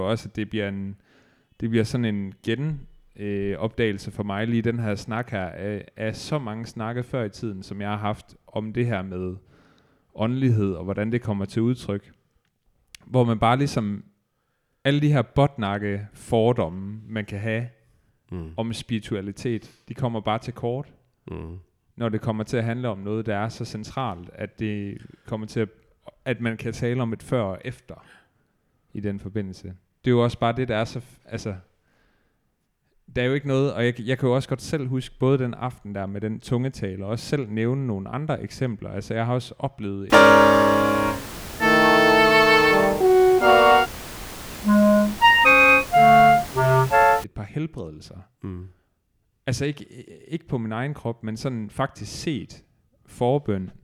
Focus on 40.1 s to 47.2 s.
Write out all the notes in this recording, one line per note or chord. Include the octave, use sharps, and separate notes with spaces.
G#2 C#4 A#4 D5 F6
D#3 A3 E4 A4
G3
F#4
A#3 B3 F#4 D5 F5
G#3
A#5
C#4 C5 C#6 D#6
D3 A3 F5
C3
A4 C#5 F5 A5